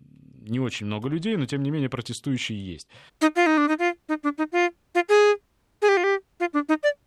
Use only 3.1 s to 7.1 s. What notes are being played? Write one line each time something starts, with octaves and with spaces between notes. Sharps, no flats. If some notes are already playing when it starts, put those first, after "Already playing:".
D#4
F4
D#4
D4
D#4
F4
D#4
D4
D#4
F4
F4
G#4
G#4
G4
F4
G4
F4
D4
D#4
D5